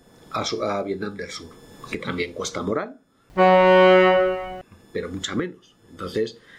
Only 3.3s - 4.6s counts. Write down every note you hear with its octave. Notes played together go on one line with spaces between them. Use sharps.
F#3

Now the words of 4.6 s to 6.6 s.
pero mucha menos. Entonces,